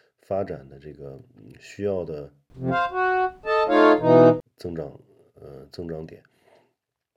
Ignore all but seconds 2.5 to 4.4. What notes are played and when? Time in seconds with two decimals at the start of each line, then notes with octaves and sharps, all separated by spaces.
2.57 F2 C3
2.70 C5 F5
2.91 F#4
3.46 A4 D#5 A5
3.68 A3 D#4 F4 C#5 F5
3.99 B2 E3 D#4